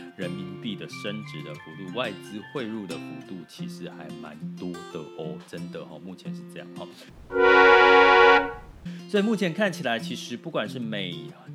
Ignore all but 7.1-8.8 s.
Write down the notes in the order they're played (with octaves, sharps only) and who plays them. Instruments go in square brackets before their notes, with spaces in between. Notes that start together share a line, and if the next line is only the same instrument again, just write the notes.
[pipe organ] C#4 F#4 A#4 B4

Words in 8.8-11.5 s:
所以目前看起来，其实不管是美